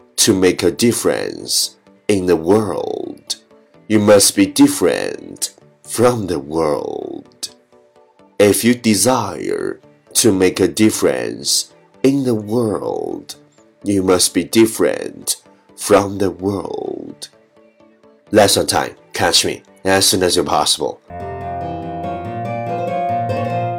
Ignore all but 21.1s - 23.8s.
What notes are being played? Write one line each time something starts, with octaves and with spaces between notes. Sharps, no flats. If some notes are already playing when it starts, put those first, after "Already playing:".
Already playing: F2
C3
F2
E3
F2
F3 C#5
A#2
A#2 D5
F3 B4
C5
F3 C#5
A#2
A#2 C5
C#5
C5
F3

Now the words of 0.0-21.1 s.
to make a difference in the world, you must be different from the world. If you desire to make a difference in the world, you must be different from the world. Lesson time, catch me as soon as you're possible.